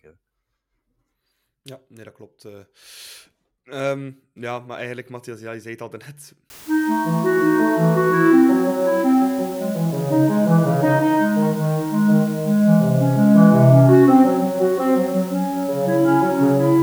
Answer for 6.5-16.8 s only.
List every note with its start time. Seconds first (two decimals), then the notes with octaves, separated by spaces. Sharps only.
6.69 D#4
6.87 A3
7.05 E3
7.23 F#4
7.41 D#4
7.59 A3
7.77 E3
7.95 F#4
8.13 E4
8.31 C4
8.49 F#3
8.67 F#3
8.85 E4
9.03 C4
9.21 F#3
9.39 F#3
9.56 G#3
9.75 E3
9.93 C#3
10.10 D#4
10.28 G#3
10.46 E3
10.65 C#3
10.82 D#4
11.00 D#4
11.19 G#3
11.36 D#3
11.54 D#3
11.72 D#4
11.90 G#3
12.08 D#3
12.26 D#3
12.44 G#3
12.62 E3
12.80 C3
12.98 C#4
13.16 G#3
13.34 E3
13.52 C3
13.70 C#4
13.89 F#4
14.06 C4
14.24 F#3
14.42 F#3
14.60 F#4
14.78 C4
14.96 F#3
15.14 F#3
15.32 C#4
15.51 F#3
15.68 C#3
15.86 E4
16.03 C#4
16.22 F#3
16.40 C#3
16.58 E4